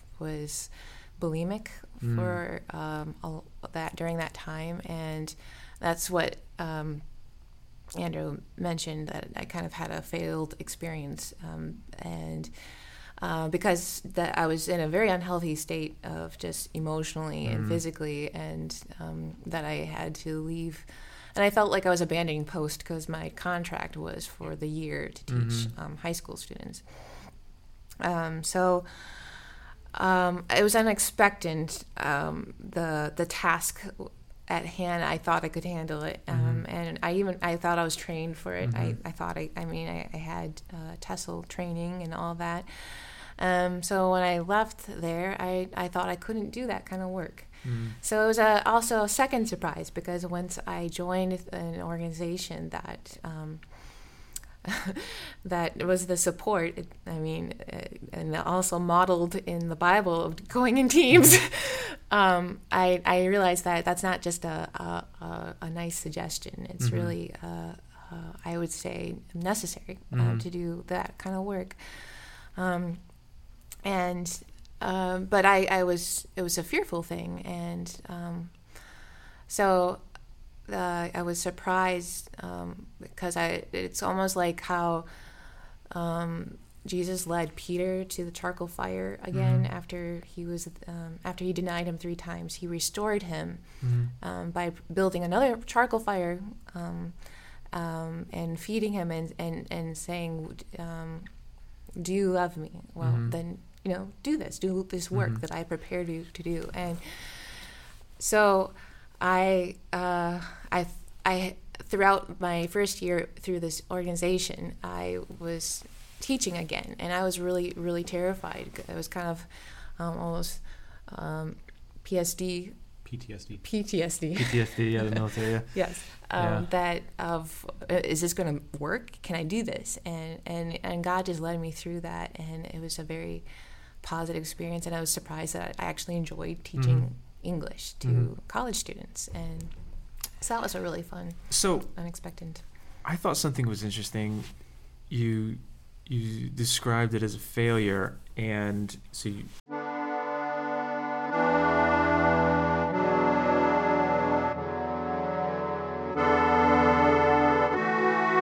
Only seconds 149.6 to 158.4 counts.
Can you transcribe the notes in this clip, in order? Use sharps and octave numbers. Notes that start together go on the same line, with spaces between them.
D3 B3 D4
E2 E3 D4
E2 B2 F#3 D4
E2 D3 F#3
E2 D3 B3 D4 A4
E3 A3 F#4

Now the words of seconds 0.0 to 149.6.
was bulimic Mm. for um, all that during that time, and that's what um, Andrew mentioned that I kind of had a failed experience, um, and uh, because that I was in a very unhealthy state of just emotionally and Mhm. physically, and um, that I had to leave. And I felt like I was abandoning post because my contract was for the year to teach Mhm. um, high school students. Um, so um, it was unexpected. Um, the the task at hand, I thought I could handle it, um, and I even I thought I was trained for it. I, I thought I I mean I, I had uh, TESOL training and all that. Um, so when I left there, I, I thought I couldn't do that kind of work. So it was a, also a second surprise because once I joined an organization that um, that was the support. It, I mean, uh, and also modeled in the Bible of going in teams. um, I I realized that that's not just a a, a, a nice suggestion. It's Mhm. really uh, uh, I would say necessary uh, Mhm. to do that kind of work. Um, and um, but I, I was it was a fearful thing, and um, so uh, I was surprised um, because I it's almost like how um, Jesus led Peter to the charcoal fire again Mhm. after he was um, after he denied him three times. He restored him Mhm. um, by building another charcoal fire um, um, and feeding him and and and saying, um, "Do you love me? Well, Mhm. then you know do this, do this work Mhm. that I prepared you to do." And so, I uh, I I throughout my first year through this organization, I was teaching again, and I was really really terrified. I was kind of um, almost um, PSD PTSD. PTSD. PTSD, yeah, the military. Yeah. yes. Um, Yeah. That of uh, is this going to work? Can I do this? And and and God just led me through that, and it was a very positive experience. And I was surprised that I actually enjoyed teaching Mhm. English to Mhm. college students, and so that was a really fun, So unexpected. I thought something was interesting. You you described it as a failure, and so you,